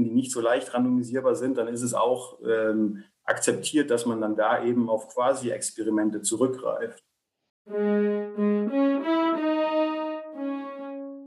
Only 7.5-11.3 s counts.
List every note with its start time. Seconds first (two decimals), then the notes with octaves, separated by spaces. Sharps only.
7.70 G#3
8.37 G#3
8.70 C#4
9.03 E4
9.37 D#4
10.37 C#4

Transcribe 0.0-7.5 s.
die nicht so leicht randomisierbar sind, dann ist es auch ähm, akzeptiert, dass man dann da eben auf Quasi-Experimente zurückgreift.